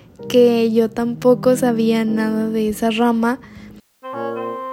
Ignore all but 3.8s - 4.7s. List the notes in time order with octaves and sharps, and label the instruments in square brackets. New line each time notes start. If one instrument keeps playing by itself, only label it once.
[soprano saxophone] C4
[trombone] A#2 [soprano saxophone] C#4
[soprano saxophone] C4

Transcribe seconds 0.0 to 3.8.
que yo tampoco sabía nada de esa rama.